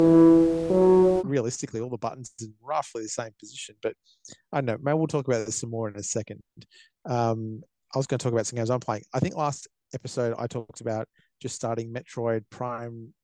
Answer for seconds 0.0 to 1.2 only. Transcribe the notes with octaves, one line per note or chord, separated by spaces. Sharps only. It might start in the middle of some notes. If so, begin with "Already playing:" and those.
Already playing: E3
F#3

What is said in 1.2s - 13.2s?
Hmm. realistically, all the buttons in roughly the same position. But I don't know. Maybe we'll talk about this some more in a second. Um, I was going to talk about some games I'm playing. I think last episode I talked about just starting Metroid Prime